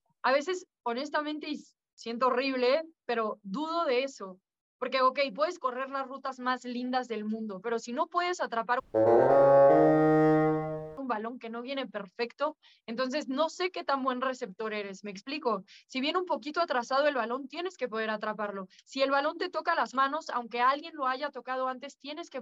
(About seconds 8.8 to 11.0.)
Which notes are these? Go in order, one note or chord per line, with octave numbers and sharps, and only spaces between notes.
A2
A#2
C3
C#3
D#3